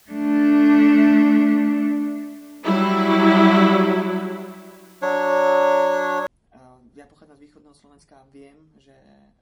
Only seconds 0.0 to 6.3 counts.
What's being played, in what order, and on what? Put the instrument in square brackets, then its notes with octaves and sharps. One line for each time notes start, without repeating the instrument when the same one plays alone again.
[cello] A3 D4
[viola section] F#3 G3 E4
[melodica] F#3 D4 C#5